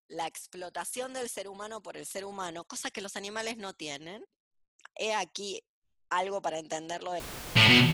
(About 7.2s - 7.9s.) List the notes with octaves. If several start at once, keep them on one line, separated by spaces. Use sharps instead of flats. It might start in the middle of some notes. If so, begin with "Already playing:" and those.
A2
B2